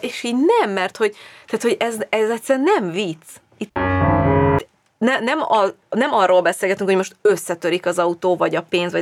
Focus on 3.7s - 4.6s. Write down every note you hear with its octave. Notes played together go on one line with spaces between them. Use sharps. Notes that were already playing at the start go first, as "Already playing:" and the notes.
F#2
G#1
C#3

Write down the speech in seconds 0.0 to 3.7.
és így nem, mert hogy, tehát, hogy ez, ez egyszerűen nem vicc.